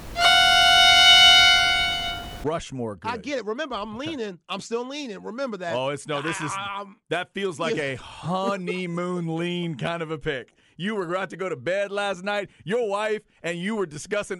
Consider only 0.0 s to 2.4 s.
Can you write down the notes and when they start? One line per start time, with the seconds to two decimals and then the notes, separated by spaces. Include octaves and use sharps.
0.17 F5 F#5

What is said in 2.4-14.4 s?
Rushmore. Good. I get it. Remember, I'm leaning. I'm still leaning. Remember that. Oh, it's no. This is Um, that feels like a honeymoon lean kind of a pick. You were about to go to bed last night, your wife, and you were discussing